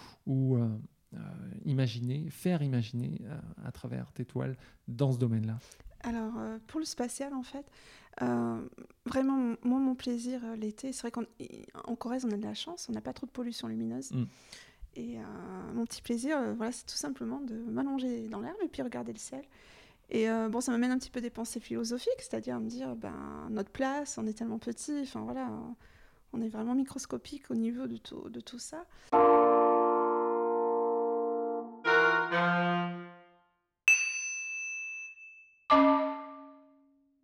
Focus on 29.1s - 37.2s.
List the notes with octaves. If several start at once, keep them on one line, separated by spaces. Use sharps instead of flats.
D3 A#3 F4 A4
E3 F4 F#4 A#4
F3
E7
C#4 D#5 A5 D6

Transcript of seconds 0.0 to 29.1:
ou euh, euh, imaginer, faire imaginer euh, à travers tes toiles dans ce domaine-là? Alors, pour le spatial, en fait, vraiment, moi, mon plaisir l'été, c'est vrai qu'en Corrèze, on a de la chance, on n'a pas trop de pollution lumineuse. Mm. Et mon petit plaisir, voilà, c'est tout simplement de m'allonger dans l'herbe et puis regarder le ciel. Et euh, bon, ça m'amène un petit peu des pensées philosophiques, c'est-à-dire à me dire, ben, notre place, on est tellement petit, enfin voilà, on est vraiment microscopique au niveau de tout, de tout ça.